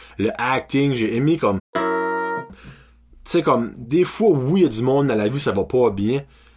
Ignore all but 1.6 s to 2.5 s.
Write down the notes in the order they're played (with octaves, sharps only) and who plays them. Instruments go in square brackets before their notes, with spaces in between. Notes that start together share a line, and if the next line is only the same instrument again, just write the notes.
[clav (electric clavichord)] F#2 E4 [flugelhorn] A#4